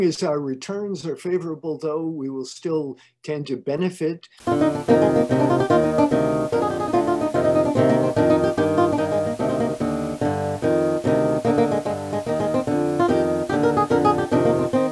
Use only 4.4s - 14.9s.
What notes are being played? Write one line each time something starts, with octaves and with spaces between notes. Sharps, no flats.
F2 D3 F4
D#4
D4
F2 C3 D#3 A#3
G#3
A#3
D2 C3 D#3
D4
F4
G4
D#2 D#3 F4
D#4
D4
D2 C3 D#3
F2 D3 A#4
G#4
G4
G#4
D#4
D2 D3 F4
F4
D#4
F2 C3 D#3 F4
D#4
D#4
D4
D2 C3 D#3 C4
A#3
C4
F2 D#3 D4
D#4
G4
G2 D#3 G4
F4
D4
G2 D#3 D#4
G#3
A#3
D2 C3 D#3 D4
C4
A#3
D#2 D3
G2 D3
F2 D#3
D2 C3 D#3
D#2 D3 A#3
A#3
G#3
G2 D3 G#3
G#3
D#2 D#3 A#3
G#3
C4
F2 D3
F4
F2 D#3 G4
D#2 D3 G4
A#4
G#4
F2 D3 A#4
G#4
G4
F2 C3 D#3 D4
A#3
C4
D#3 C4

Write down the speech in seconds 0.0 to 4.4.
as our returns are favorable, though, we will still tend to benefit